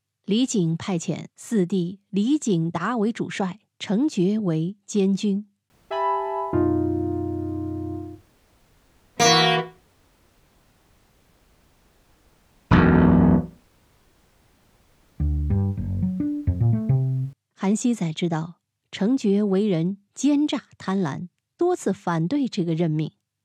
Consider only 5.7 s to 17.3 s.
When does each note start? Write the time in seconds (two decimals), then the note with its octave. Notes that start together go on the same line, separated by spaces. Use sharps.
5.90 G4 E5 G#5 A5 B5
6.53 F#2 B2 D#4 F4
9.20 E3 A#3 E4 F#4
12.71 E1 B1 F#2
15.20 D2
15.50 G2
15.77 F#1
16.02 F#3
16.20 D4
16.47 F2
16.60 A#2
16.73 A3
16.89 C3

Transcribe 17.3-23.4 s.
韩熙载知道程觉为人。奸诈贪婪，多次反对这个任命。